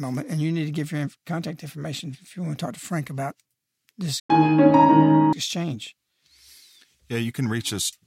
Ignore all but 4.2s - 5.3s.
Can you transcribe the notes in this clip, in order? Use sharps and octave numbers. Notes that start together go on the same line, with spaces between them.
D#3 G#5
C#4
A#5
D#3